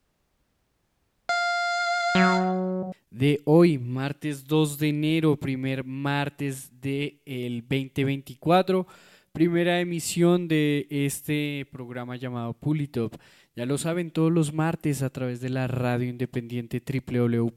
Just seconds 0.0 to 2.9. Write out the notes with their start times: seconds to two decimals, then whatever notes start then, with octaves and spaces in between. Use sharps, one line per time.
1.29 F5
2.15 F#3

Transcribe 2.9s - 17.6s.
de hoy, martes 2 de enero, primer martes del el 2024, primera emisión de este programa llamado Pulitop. Ya lo saben todos los martes a través de la radio independiente